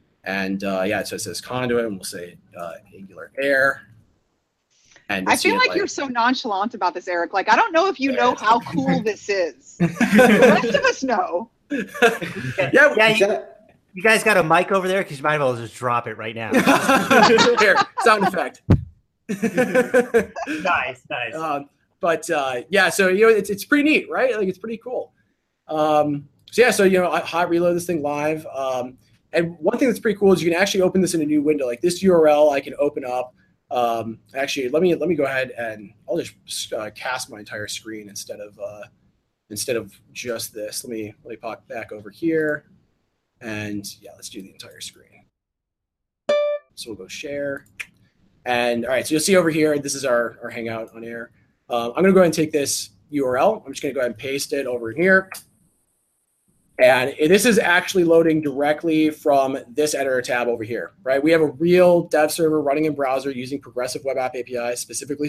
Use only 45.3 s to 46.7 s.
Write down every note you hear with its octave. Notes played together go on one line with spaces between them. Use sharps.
D5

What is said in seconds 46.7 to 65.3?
So we'll go share, and all right. So you'll see over here, this is our our Hangout on air. Um, I'm gonna go ahead and take this URL. I'm just gonna go ahead and paste it over here. And this is actually loading directly from this editor tab over here, right? We have a real dev server running in browser using Progressive Web App API, specifically